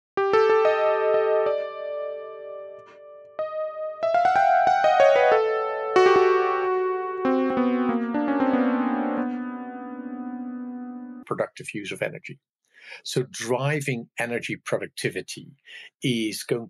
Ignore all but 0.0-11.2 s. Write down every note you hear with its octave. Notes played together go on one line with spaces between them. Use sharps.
G4
A4
A4
D#5
D#5
D5
D#5
E5
F5
F#5
G5
F#5
D#5
C#5
B4
A4
F#4
G4
F#4
C4
C4
B3
A#3
D4
C#4
C4
B3
B3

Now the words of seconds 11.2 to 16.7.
productive use of energy. So driving energy productivity is going